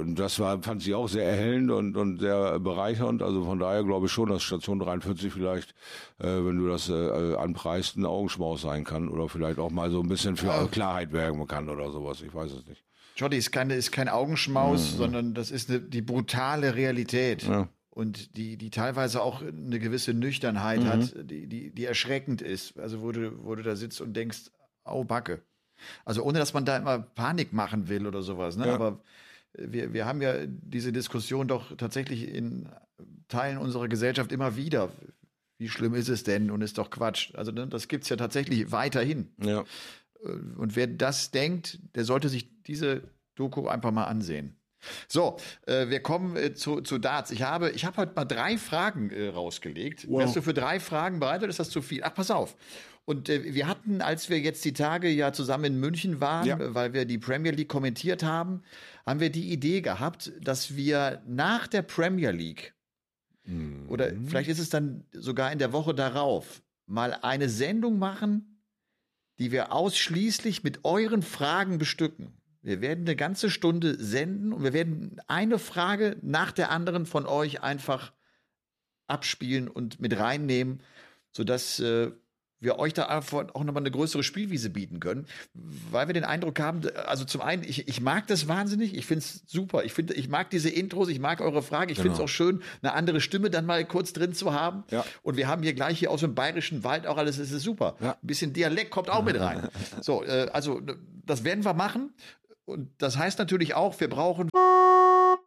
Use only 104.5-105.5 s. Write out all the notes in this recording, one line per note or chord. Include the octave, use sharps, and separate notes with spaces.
F#4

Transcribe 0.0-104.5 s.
und das war fand sie auch sehr erhellend und und sehr bereichernd. Also von daher glaube ich schon, dass Station 43 vielleicht, äh, wenn du das äh, anpreist, ein Augenschmaus sein kann oder vielleicht auch mal so ein bisschen für Klarheit werben kann oder sowas. Ich weiß es nicht. Jotti ist keine, ist kein Augenschmaus, sondern das ist eine, die brutale Realität. Ja. und die, die teilweise auch eine gewisse Nüchternheit mhm. hat, die, die, die erschreckend ist. Also wo du, wo du da sitzt und denkst, au Backe. Also ohne, dass man da immer Panik machen will oder sowas, ne? Ja. Aber wir, wir haben ja diese Diskussion doch tatsächlich in Teilen unserer Gesellschaft immer wieder. Wie schlimm ist es denn? Und ist doch Quatsch. Also ne, das gibt's ja tatsächlich weiterhin. Ja. Und wer das denkt, der sollte sich diese Doku einfach mal ansehen. So, äh, wir kommen äh, zu, zu Darts. Ich habe, ich habe heute mal drei Fragen äh, rausgelegt. Wow. Wärst du für drei Fragen bereit oder ist das zu viel? Ach, pass auf. Und äh, wir hatten, als wir jetzt die Tage ja zusammen in München waren, ja. weil wir die Premier League kommentiert haben, haben wir die Idee gehabt, dass wir nach der Premier League mhm. oder vielleicht ist es dann sogar in der Woche darauf mal eine Sendung machen, die wir ausschließlich mit euren Fragen bestücken. Wir werden eine ganze Stunde senden und wir werden eine Frage nach der anderen von euch einfach abspielen und mit reinnehmen, sodass äh, wir euch da auch nochmal eine größere Spielwiese bieten können, weil wir den Eindruck haben, also zum einen, ich, ich mag das wahnsinnig, ich finde es super, ich finde, ich mag diese Intros, ich mag eure Frage, ich genau. finde es auch schön, eine andere Stimme dann mal kurz drin zu haben. Ja. Und wir haben hier gleich hier aus dem bayerischen Wald auch alles, es ist super. Ja. Ein bisschen Dialekt kommt auch mit rein. so, äh, also das werden wir machen. Und das heißt natürlich auch, wir brauchen